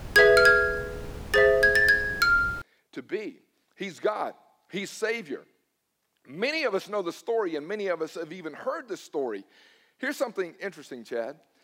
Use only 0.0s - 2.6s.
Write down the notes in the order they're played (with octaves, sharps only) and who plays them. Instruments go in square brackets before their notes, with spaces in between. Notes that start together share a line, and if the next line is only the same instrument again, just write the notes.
[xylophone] G#4 B4 E5 G#6
F6
G#6
G#4 C5 E5 A6
G#6
A6
G#6
F6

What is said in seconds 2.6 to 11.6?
to be. He's God, he's Savior. Many of us know the story, and many of us have even heard the story. Here's something interesting, Chad